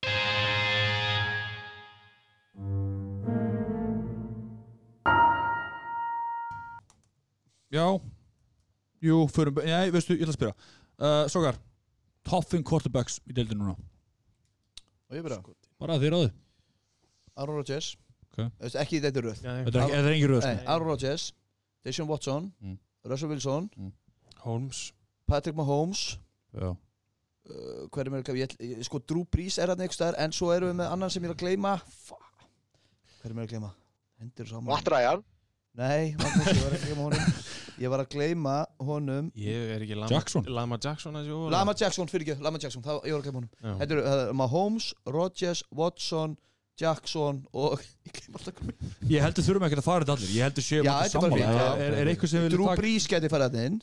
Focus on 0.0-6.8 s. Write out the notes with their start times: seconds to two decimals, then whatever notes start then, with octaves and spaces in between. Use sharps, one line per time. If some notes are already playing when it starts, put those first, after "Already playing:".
0.04 G#4 C5
2.58 G2
3.22 A2 G#3 A#3
3.57 A1 A3
3.93 A#2
5.06 A#5 F6